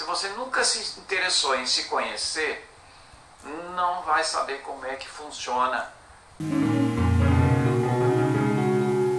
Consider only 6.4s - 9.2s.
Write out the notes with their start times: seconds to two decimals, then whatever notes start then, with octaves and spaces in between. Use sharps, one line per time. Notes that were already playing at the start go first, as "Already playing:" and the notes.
Already playing: G#2 D#3
6.51 G#2 C#4
6.62 A#2
6.74 C#4
6.97 F2 A#2
7.20 C#3 C#4
7.31 B2
7.43 A#3
7.66 A#2 F#4
7.83 B2
7.88 F#4
8.01 C#3
8.12 D#4
8.18 C#3
8.34 C#3 G#3
8.58 F#4
8.81 F#4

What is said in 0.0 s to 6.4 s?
você nunca se interessou em se conhecer, não vai saber como é que funciona